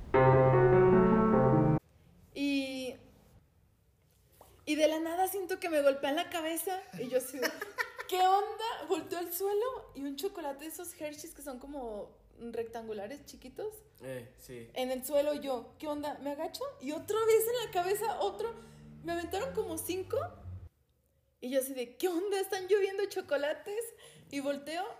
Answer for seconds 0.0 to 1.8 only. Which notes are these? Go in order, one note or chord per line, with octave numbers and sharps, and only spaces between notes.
C3
C3
F#4
F#3
A3
A3
C3
D#3